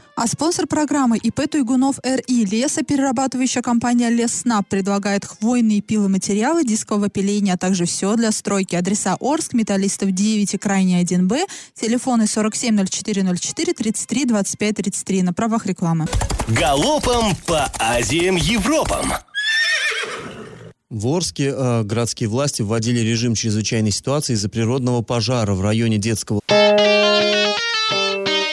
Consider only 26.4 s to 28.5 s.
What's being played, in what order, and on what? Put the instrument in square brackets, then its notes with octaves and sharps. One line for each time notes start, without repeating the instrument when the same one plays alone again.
[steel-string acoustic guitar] G#3 [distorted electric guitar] A4
[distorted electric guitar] G#4
G4
F4
F4
F#4
G#4
A#4
A4
[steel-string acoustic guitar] G3 [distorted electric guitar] A4
[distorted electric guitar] D#4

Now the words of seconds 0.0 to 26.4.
А спонсор программы ИП Туйгунов РИ лесоперерабатывающая компания Леснаб предлагает хвойные пиломатериалы дискового пиления, а также все для стройки. Адреса Орск, Металлистов 9 и крайне 1Б, телефоны 470404 33 25 33 на правах рекламы. Галопом по Азиям Европам! В Орске э, городские власти вводили режим чрезвычайной ситуации из-за природного пожара в районе детского